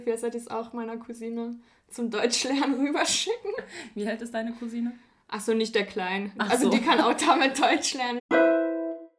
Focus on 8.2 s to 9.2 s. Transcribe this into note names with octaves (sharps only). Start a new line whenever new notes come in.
E4 B4 C5 E5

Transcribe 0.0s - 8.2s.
Vielleicht sollte ich es auch meiner Cousine zum Deutschlernen rüberschicken. wie alt ist deine Cousine? Ach so, nicht der Klein. Ach also so. die kann auch damit Deutsch lernen.